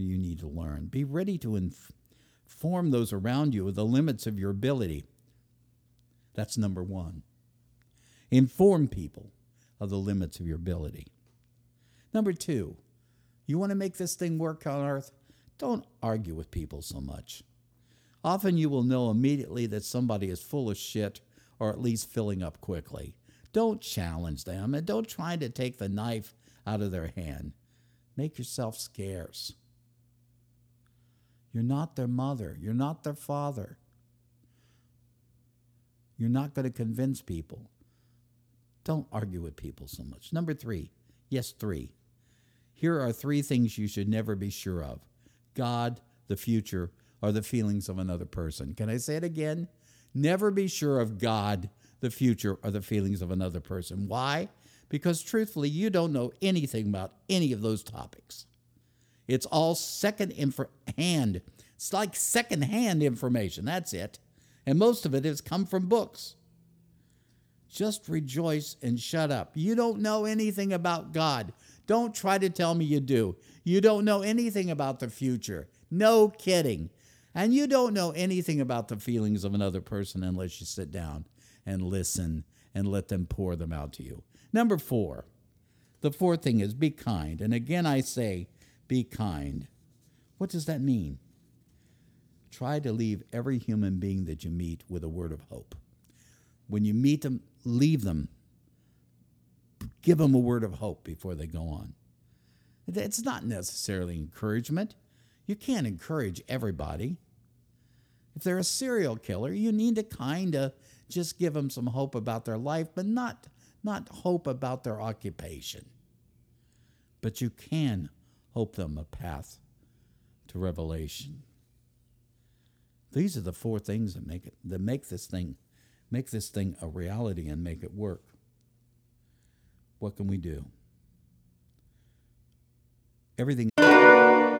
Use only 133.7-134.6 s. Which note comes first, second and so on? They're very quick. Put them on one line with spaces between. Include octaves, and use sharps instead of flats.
D4 B4 F#4 A#3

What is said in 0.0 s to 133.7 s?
you need to learn. Be ready to inform those around you of the limits of your ability. That's number one. Inform people of the limits of your ability. Number two, you want to make this thing work on earth? Don't argue with people so much. Often you will know immediately that somebody is full of shit or at least filling up quickly. Don't challenge them and don't try to take the knife out of their hand. Make yourself scarce. You're not their mother. You're not their father. You're not going to convince people. Don't argue with people so much. Number three, yes, three. Here are three things you should never be sure of God, the future, or the feelings of another person. Can I say it again? Never be sure of God, the future, or the feelings of another person. Why? because truthfully, you don't know anything about any of those topics. It's all second hand. It's like second hand information. That's it. And most of it has come from books. Just rejoice and shut up. You don't know anything about God. Don't try to tell me you do. You don't know anything about the future. No kidding. And you don't know anything about the feelings of another person unless you sit down and listen and let them pour them out to you. Number four, the fourth thing is be kind. And again, I say, be kind. What does that mean? Try to leave every human being that you meet with a word of hope. When you meet them, leave them. Give them a word of hope before they go on. It's not necessarily encouragement. You can't encourage everybody. If they're a serial killer, you need to kind of just give them some hope about their life, but not not hope about their occupation, but you can hope them a path to revelation. These are the four things that make it that make this thing make this thing a reality and make it work. What can we do? Everything